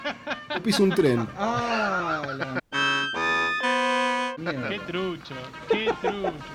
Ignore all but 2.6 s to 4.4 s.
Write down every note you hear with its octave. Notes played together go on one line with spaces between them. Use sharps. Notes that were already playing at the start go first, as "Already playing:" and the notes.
C#3 E6 G6
E2 D#6 A6
B3 C5